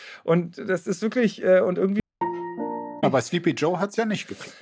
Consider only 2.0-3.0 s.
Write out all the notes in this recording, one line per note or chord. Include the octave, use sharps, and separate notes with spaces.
F3 A#5
A#3 D4